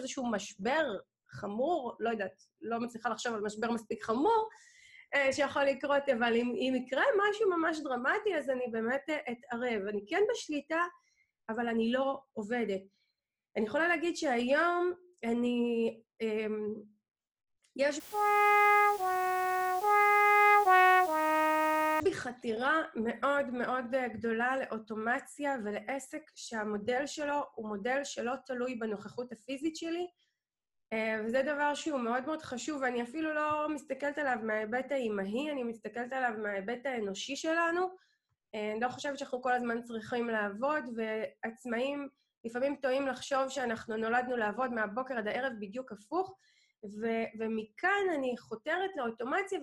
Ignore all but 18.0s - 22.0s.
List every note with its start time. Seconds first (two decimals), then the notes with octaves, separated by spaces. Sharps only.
18.14 G#4
18.98 F#4
19.82 G#4
20.65 F#4
21.07 D#4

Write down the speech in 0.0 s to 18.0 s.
איזשהו משבר חמור, לא יודעת, לא מצליחה לחשוב על משבר מספיק חמור אה, שיכול לקרות, אבל אם, אם יקרה משהו ממש דרמטי, אז אני באמת אה, אתערב. אני כן בשליטה, אבל אני לא עובדת. אני יכולה להגיד שהיום אני... אמ, יש